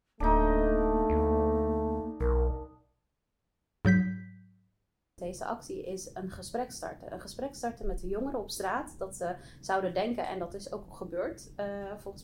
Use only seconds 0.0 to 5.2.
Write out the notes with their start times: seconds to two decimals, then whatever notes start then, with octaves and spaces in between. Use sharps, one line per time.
0.20 D1 A3 A#3 D4 D#4
1.10 D2
2.20 B1 A#4
3.85 G#2 F#3 G6 B6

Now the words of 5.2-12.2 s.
deze actie is een gesprek starten. Een gesprek starten met de jongeren op straat. Dat ze zouden denken, en dat is ook gebeurd. Uh, volgens